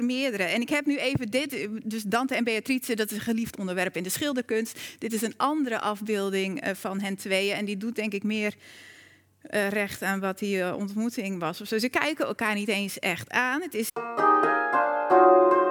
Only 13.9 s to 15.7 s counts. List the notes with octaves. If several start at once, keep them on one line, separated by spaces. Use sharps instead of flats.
A#3
D#4 G4 G#4 D#5
A#4 E5 F5 G#5
D4 C5 F5
F#3 D#4 F4
C5